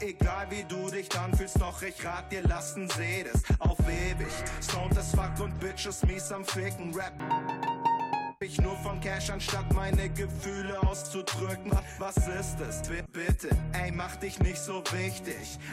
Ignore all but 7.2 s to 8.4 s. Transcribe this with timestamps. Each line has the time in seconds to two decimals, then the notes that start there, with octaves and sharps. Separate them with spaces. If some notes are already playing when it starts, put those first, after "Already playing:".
Already playing: F2 C3 D#3 F#3
7.30 A#5
7.49 A5
7.63 A5
7.67 A#5
7.85 A#5
7.99 A5
8.13 G#5